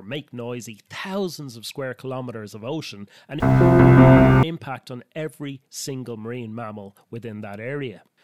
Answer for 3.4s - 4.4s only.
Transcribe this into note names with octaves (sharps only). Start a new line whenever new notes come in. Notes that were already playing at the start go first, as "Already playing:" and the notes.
C2
F3
C2
C3
C2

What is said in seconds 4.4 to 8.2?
impact on every single marine mammal within that area.